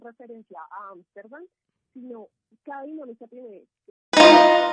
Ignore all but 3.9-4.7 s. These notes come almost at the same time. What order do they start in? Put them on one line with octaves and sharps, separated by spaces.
B4 D#4 F4 D#5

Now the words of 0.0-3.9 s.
referencia a Ámsterdam, sino cada dinámica tiene,